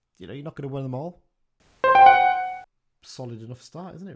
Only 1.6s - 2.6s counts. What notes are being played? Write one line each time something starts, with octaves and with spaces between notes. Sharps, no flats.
C5
G5
F#5